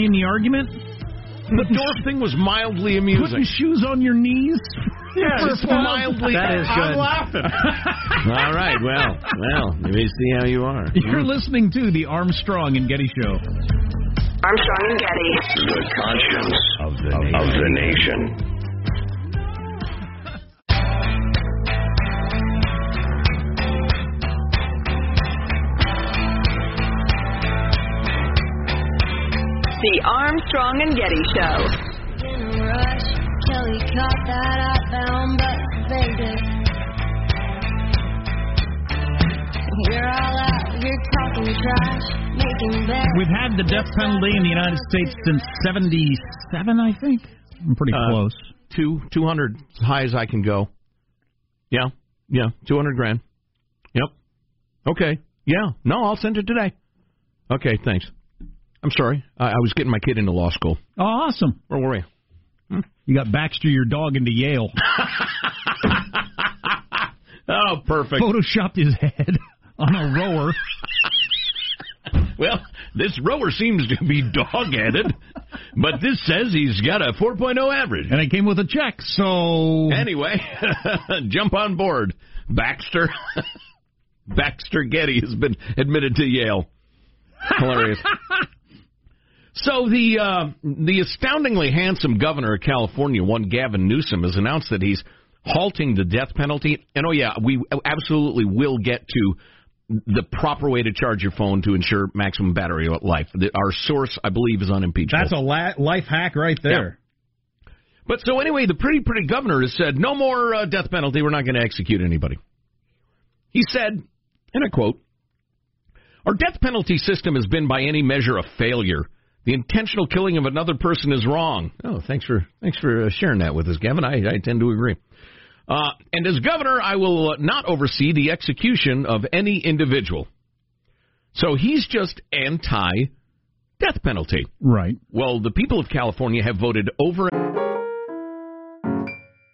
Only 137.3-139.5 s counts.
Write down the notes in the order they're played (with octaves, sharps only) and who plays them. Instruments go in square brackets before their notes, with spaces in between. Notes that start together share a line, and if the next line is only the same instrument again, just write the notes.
[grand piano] D3 F3 G#4
G#3 G4 A#4 C#5
A#4
E4
F#2 A2 C#3
D7